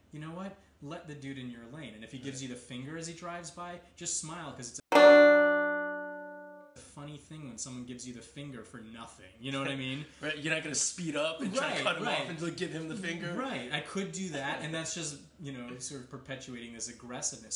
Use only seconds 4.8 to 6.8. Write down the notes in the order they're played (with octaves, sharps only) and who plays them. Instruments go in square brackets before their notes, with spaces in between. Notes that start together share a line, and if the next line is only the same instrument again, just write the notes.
[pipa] F#3 D4